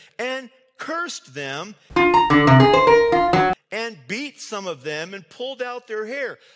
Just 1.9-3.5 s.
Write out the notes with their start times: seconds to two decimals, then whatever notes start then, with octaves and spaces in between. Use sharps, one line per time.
1.96 F4
2.14 A#5
2.30 D3
2.47 C3
2.60 G#4
2.73 C5
2.87 A#4
3.12 F4
3.33 F#3